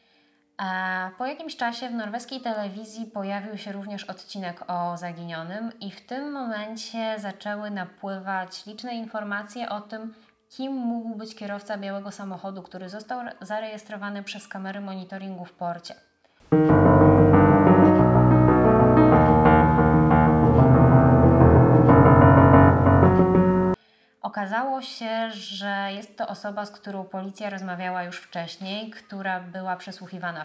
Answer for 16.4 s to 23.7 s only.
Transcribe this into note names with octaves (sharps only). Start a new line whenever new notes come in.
D#3
G1
G1
D#3
D#3
G2
G1
F#3
D#4
B1
B1
D#4
B2
A3
B1
D#4
D#2
D#2
D#2
D#2
D#2
D#3
D#2
D#2
E1
C3
E2
C3
E1
E3
E1
E1
D#3
F#1
F#1
F#1
F#1
F#1
F#1
F#1
F#3
F#3
F#3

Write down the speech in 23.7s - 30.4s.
Okazało się, że jest to osoba, z którą policja rozmawiała już wcześniej, która była przesłuchiwana